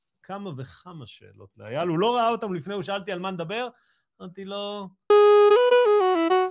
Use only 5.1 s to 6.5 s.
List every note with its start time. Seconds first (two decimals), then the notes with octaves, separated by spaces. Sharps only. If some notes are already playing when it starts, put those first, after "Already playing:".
Already playing: G#4
5.50 G#4
5.56 B4
5.71 B4
5.86 G#4
6.00 F#4
6.15 E4
6.30 F#4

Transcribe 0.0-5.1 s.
כמה וכמה שאלות לאייל, הוא לא ראה אותם לפני, הוא שאלתי על מה נדבר, אמרתי לו,